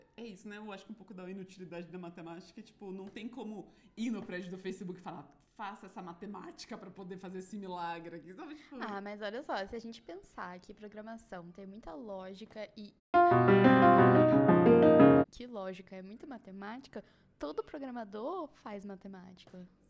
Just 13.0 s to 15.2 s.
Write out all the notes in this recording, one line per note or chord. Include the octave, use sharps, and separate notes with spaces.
F4
B2
G3
C4
F4
B2
D#4
C#3
F3
A#3
D#4
C#3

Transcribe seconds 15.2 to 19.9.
que lógica é muito matemática, todo programador faz matemática.